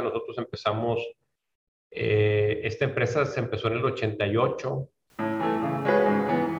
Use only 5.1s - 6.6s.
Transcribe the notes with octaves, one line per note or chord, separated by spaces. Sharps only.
A2
E3 A3
C#3
G#3 C#4 F#4 B4
G#2
E3 B3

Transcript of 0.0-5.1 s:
Nosotros empezamos, eh, esta empresa se empezó en el 88, o